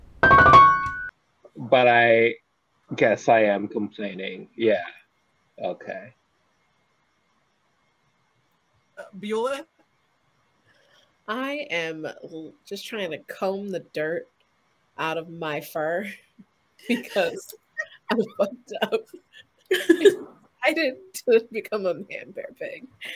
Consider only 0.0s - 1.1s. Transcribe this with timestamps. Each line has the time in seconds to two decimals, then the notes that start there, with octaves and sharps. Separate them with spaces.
0.23 G6
0.31 C#6
0.38 F#6
0.46 D6
0.53 C#6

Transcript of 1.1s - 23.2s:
but I guess I am complaining. Yeah. Okay. Uh, Beulah. I am just trying to comb the dirt out of my fur because I'm fucked up. I didn't to become a man bear pig,